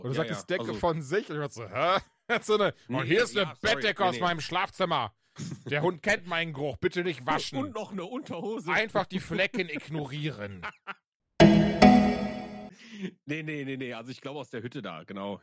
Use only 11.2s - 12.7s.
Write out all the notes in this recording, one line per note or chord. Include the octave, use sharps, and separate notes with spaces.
E3 G#3
G#3 B3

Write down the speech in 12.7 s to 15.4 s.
Nee, nee, nee, nee. Also ich glaube aus der Hütte da, genau.